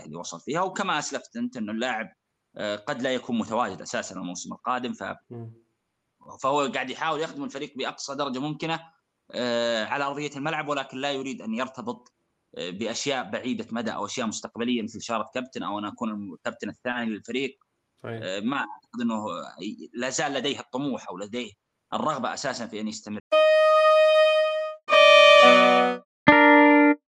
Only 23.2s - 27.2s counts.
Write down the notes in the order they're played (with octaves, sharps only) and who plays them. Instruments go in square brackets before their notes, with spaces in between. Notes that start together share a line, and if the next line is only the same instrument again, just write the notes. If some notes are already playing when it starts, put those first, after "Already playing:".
[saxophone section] D#5
[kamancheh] D5 D#5
[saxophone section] F#3 B3
[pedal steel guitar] D4 A#4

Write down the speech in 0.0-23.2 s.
اللي وصل فيها. وكما أسلفت أنت انه اللاعب آه، قد لا يكون متواجد أساسا الموسم القادم ف فهو قاعد يحاول يخدم الفريق بأقصى درجة ممكنة آه، على أرضية الملعب ولكن لا يريد أن يرتبط آه، بأشياء بعيدة مدى أو أشياء مستقبلية مثل شاره كابتن أو أن أكون الكابتن الثاني للفريق. صحيح. ما أعتقد إنه لا زال لديه الطموح أو لديه الرغبة أساسا في أن يستمر